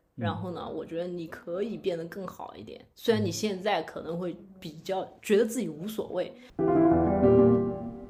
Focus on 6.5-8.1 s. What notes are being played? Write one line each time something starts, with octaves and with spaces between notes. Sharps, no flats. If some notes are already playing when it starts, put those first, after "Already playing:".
E3 G4
F4
E3 E4
F4
E2
G3
A#2 G4
A#2